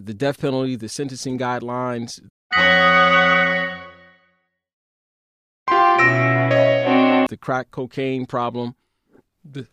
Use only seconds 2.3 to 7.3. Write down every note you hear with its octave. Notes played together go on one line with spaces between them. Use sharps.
F2 C#5 F#5 D#6 A#6 B6 F#7
F4 G4 C6
B2 C#4 E4 E6 A#6 D7
C#5 D#5
C4 D4 F#4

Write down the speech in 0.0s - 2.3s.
the death penalty the sentencing guidelines